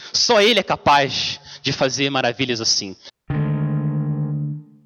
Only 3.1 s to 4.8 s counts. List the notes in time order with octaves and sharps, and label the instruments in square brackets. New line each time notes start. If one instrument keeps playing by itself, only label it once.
[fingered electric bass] D3 A3 [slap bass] D#3 G#3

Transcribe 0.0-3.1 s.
Só Ele é capaz de fazer maravilhas assim.